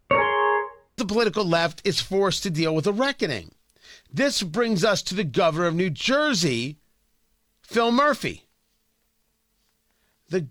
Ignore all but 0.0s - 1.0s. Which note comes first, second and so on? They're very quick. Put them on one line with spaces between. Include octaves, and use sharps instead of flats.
C#5 A#4 G#4 C6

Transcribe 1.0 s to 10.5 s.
the political left is forced to deal with a reckoning. This brings us to the governor of New Jersey, Phil Murphy. The